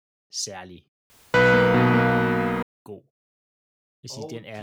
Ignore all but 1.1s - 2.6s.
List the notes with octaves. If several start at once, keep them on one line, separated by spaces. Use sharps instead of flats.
B1 B4
A#3
B2
A#3